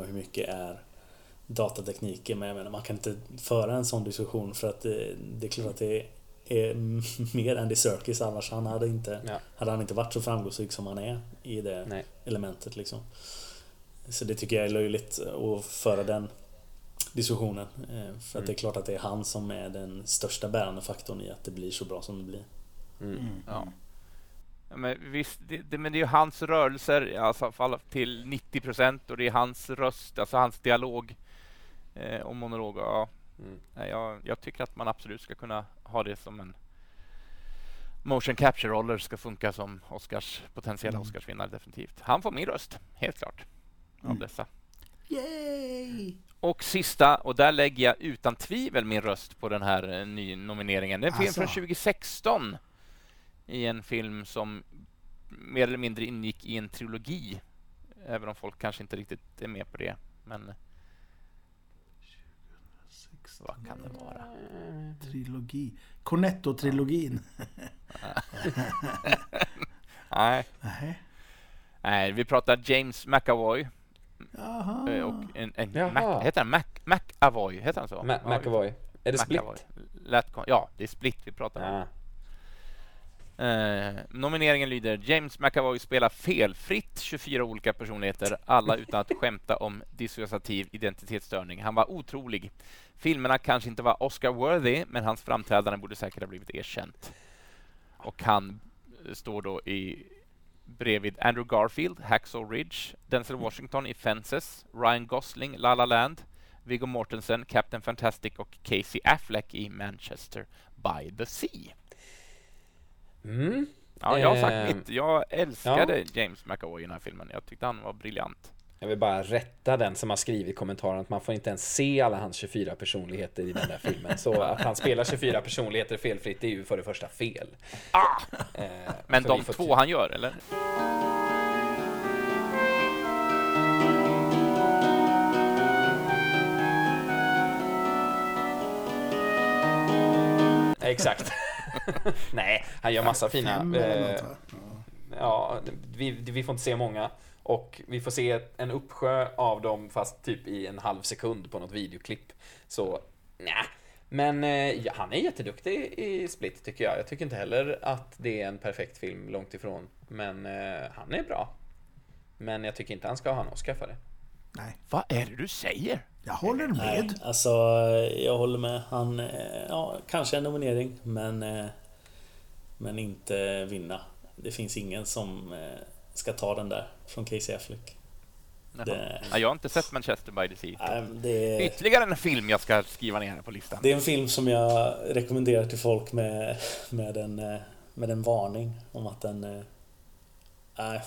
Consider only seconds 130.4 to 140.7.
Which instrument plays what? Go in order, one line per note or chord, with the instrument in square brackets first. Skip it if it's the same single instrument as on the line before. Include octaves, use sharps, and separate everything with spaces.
[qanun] G3 [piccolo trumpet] G#4
[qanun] A#3 D#4
[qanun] G3 [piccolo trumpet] G#4
[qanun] A#3 D#4
B2
F#3 A3 C#4
[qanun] B2 [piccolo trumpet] G4
[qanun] F#3 A3 C#4
[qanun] A#3 [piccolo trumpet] C5
[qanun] D#4 G4
[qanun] A#3 [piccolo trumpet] E5
[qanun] D#4 G4
D#3
G3 B3 E4
D#3
G3 B3 E4
[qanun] F#3 [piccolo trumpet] F#5
[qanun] B3 D#4 F#4
[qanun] F#3 [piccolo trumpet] F#5
[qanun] B3 D#4 F#4
[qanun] C3 [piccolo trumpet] F#5
[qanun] D#3 F#3
[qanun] C3 [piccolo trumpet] G5
[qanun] D#3 F#3
[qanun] D#3 [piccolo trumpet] G#5
[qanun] F#3 A3 C4
[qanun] D#3 [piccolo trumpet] F#5
[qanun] F#3 A3 C4
[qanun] F#3 [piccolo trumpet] E5
[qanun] B3 D4
F#3
B3 D4
G#3
B3 D4
[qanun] G#3 [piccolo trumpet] D#5
[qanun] B3 D4
D#3
G#3 B3 D#4
[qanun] D#3 [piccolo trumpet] D5
[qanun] G#3 B3 D#4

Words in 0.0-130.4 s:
hur mycket är datatekniken? Men jag menar, man kan inte föra en sån diskussion för att eh, det är klart att det är mer Andy Serkis annars han hade inte Ja. hade han inte varit så framgångsrik som han är i det Nej. elementet liksom. Så det tycker jag är löjligt att föra den diskussionen. Eh, För att det är klart att det är han som är den största bärande faktorn i att det blir så bra som det blir. Mm. ja. Ja, Men visst, det, det, men det är ju hans rörelser alltså, fall till 90 procent och det är hans röst, alltså hans dialog eh, och monolog. Ja. Mm. Nej, Jag, jag tycker att man absolut ska kunna ha det som en motion capture-roller ska funka som Oscars, potentiella Oscarsvinnare definitivt. Han får min röst, helt klart. Av dessa. Yay! Och sista, och där lägger jag utan tvivel min röst på den här eh, ny nomineringen. Det är en film Alltså. från 2016 i en film som mer eller mindre ingick i en trilogi. Även om folk kanske inte riktigt är med på det. Men vad kan det vara? Trilogi. Cornetto-trilogin. Nej, Nej. nej, vi pratar James McAvoy. Jaha. eh, Och en, en Jaha. Mac, heter han Mac, McAvoy? Heter han så? Ma- Ja, McAvoy. Är det Split? McAvoy. Kon- ja, det är Split vi pratar om. Ja. Eh, nomineringen lyder James McAvoy spelar felfritt 24 olika personligheter, alla utan att skämta om dissociativ identitetsstörning. Han var otrolig. Filmerna kanske inte var Oscar-worthy, men hans framträdande borde säkert ha blivit erkänt. Och han eh, står då i bredvid Andrew Garfield, Hacksaw Ridge, Denzel Washington i Fences, Ryan Gosling, La La Land, Viggo Mortensen, Captain Fantastic och Casey Affleck i Manchester by the Sea. Mm. Ja, jag har sagt Eh, mitt. Jag älskade James McAvoy i den här filmen. Jag tyckte han var briljant. Jag vill bara rätta den som har skrivit i kommentaren att man får inte ens se alla hans 24 personligheter i den där filmen. Så att han spelar 24 personligheter felfritt det är ju för det första fel. Eh, Men de två han gör, eller?